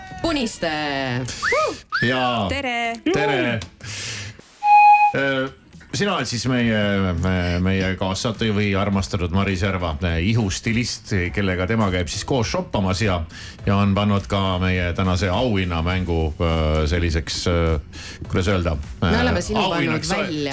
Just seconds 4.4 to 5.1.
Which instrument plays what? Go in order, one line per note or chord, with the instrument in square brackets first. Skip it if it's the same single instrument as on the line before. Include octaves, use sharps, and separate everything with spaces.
[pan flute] G#5